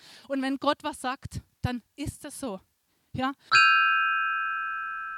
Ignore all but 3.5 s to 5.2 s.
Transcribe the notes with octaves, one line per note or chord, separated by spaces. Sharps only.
E6 F6 G6 G#6 D#7 F7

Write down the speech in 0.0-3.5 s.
Und wenn Gott was sagt, dann ist es so. Ja,